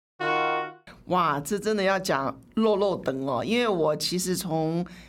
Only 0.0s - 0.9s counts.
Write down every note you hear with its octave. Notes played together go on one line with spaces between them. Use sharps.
D#3 F4 F#4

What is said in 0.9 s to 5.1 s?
哇，这真的要讲漏漏等哦，因为我其实从